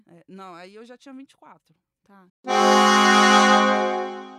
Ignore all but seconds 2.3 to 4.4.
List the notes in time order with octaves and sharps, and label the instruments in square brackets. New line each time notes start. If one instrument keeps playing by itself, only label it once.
[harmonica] G#3 C4 F#4